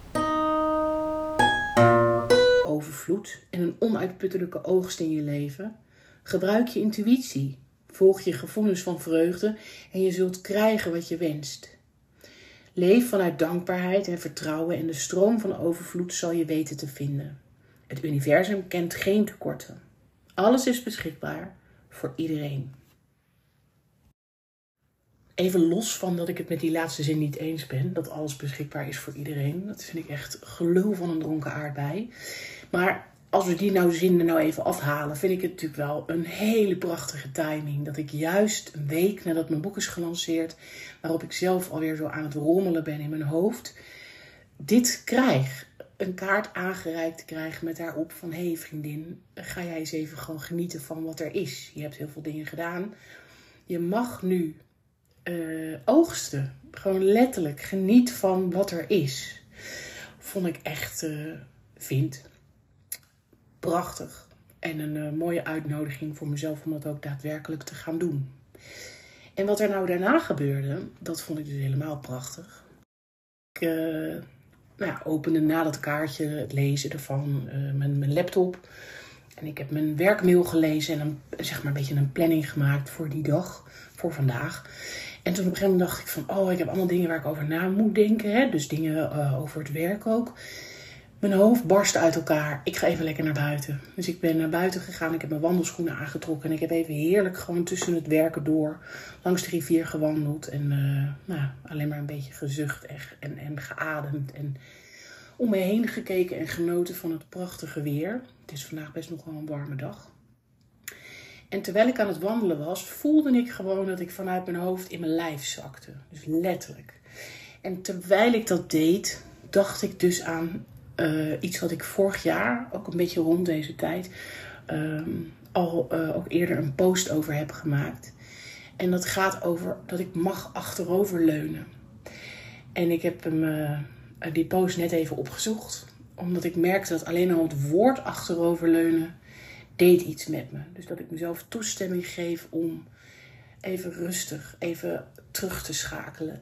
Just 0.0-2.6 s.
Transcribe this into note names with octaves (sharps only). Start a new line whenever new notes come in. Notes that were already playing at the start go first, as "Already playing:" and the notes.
D#4
G#5
A#2
B4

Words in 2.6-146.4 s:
overvloed en een onuitputtelijke oogst in je leven? Gebruik je intuïtie, volg je gevoelens van vreugde en je zult krijgen wat je wenst. Leef vanuit dankbaarheid en vertrouwen en de stroom van overvloed zal je weten te vinden. Het universum kent geen tekorten. Alles is beschikbaar voor iedereen. Even los van dat ik het met die laatste zin niet eens ben, dat alles beschikbaar is voor iedereen. Dat vind ik echt gelul van een dronken aardbei. Maar als we die nou zin er nou even afhalen, vind ik het natuurlijk wel een hele prachtige timing. Dat ik juist een week nadat mijn boek is gelanceerd, waarop ik zelf alweer zo aan het rommelen ben in mijn hoofd, dit krijg. Een kaart aangereikt krijg met daarop van: hé hey vriendin, ga jij eens even gewoon genieten van wat er is. Je hebt heel veel dingen gedaan. Je mag nu uh, oogsten. Gewoon letterlijk geniet van wat er is. Vond ik echt, uh, vind, prachtig. En een uh, mooie uitnodiging voor mezelf om dat ook daadwerkelijk te gaan doen. En wat er nou daarna gebeurde, dat vond ik dus helemaal prachtig. Ik nou ja, opende na dat kaartje, het lezen ervan, mijn, mijn laptop. En ik heb mijn werkmail gelezen en een, zeg maar een beetje een planning gemaakt voor die dag, voor vandaag. En toen op een gegeven moment dacht ik van, oh, ik heb allemaal dingen waar ik over na moet denken. Hè? Dus dingen over het werk ook. Mijn hoofd barst uit elkaar. Ik ga even lekker naar buiten. Dus ik ben naar buiten gegaan. Ik heb mijn wandelschoenen aangetrokken. En ik heb even heerlijk gewoon tussen het werken door langs de rivier gewandeld. En uh, nou, alleen maar een beetje gezucht en, en, en geademd. En om me heen gekeken en genoten van het prachtige weer. Het is vandaag best nog wel een warme dag. En terwijl ik aan het wandelen was, voelde ik gewoon dat ik vanuit mijn hoofd in mijn lijf zakte. Dus letterlijk. En terwijl ik dat deed, dacht ik dus aan uh, iets wat ik vorig jaar, ook een beetje rond deze tijd, um, al uh, ook eerder een post over heb gemaakt. En dat gaat over dat ik mag achteroverleunen. En ik heb hem, uh, die post net even opgezocht, omdat ik merkte dat alleen al het woord achteroverleunen deed iets met me. Dus dat ik mezelf toestemming geef om even rustig, even terug te schakelen,